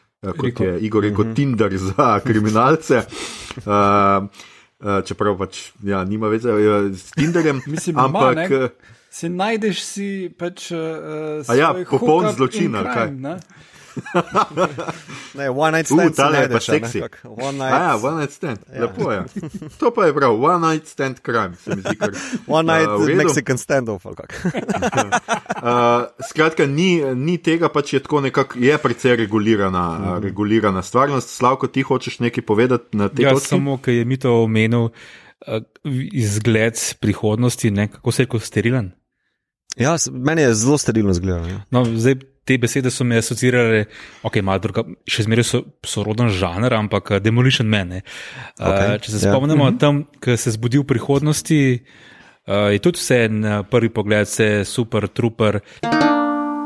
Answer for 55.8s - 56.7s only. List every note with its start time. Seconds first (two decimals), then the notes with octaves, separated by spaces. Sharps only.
55.83 A#3
55.92 D#4
56.01 D4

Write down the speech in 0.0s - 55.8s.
uh, kot Riko. je Igor rekel, uh mhm. -huh. Tinder za kriminalce. Uh, Uh, čeprav pač ja, nima veze s Tinderjem. Mislim, ampak. Ma, se najdeš si pač. Uh, ja, popoln zločin, crime? Ne. Ne, one night Uh, stand. se tale je pa a seksi. One A night, ja, one night stand, ja. lepo je. To pa je prav, one night stand crime, se mi zdi kar. one night Uh. Mexican standoff. Uh, skratka, ni, ni tega, pač je tako nekako, je precej regulirana, mm -hmm. regulirana stvarnost. Slavko, ti hočeš nekaj povedati na tej Ja, točki? samo, ker je mi to omenil, uh, izgled prihodnosti, ne, kako se je kot sterilen. Ja, meni je zelo sterilno zgledano. Ja. No, zdaj, te besede so me asociirale, ok, malo druga, še zmeraj so soroden žanr, ampak eh, Demolition Man. ne. Uh, Okej, če se ja. spomnimo, mm -hmm. tam, ko se zbudi v prihodnosti, uh, je tudi vse na prvi pogled, vse super, trooper,